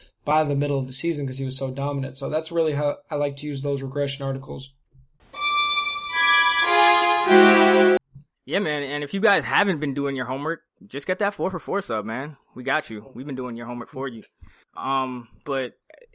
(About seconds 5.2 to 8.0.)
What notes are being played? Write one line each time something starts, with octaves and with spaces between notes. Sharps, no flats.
D6
B5 D6 G#6
F4 G#4
G#3 E4 F#4 G4 C5